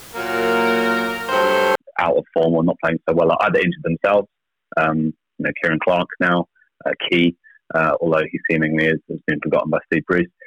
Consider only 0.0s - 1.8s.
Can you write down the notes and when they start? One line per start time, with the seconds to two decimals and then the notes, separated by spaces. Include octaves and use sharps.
0.15 A#2 F#3 A#3 A#4
1.29 G2 F#3 A3 C5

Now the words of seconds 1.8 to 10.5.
out of form or not playing so well, are either injured themselves. Um, you know, Ciaran Clark now, uh, Ki, uh, although he seemingly has been forgotten by Steve Bruce,